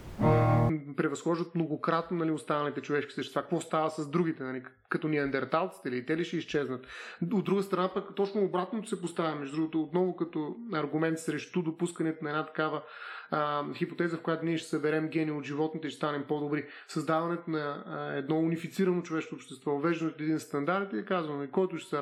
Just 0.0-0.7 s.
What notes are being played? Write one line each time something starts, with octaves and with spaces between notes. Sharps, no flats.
A#2 D#3